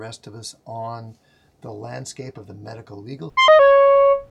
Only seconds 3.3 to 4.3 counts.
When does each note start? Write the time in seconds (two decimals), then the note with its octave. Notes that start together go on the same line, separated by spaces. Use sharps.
3.37 C6
3.48 D#5
3.59 C#5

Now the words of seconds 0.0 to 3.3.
rest of us on the landscape of the medical legal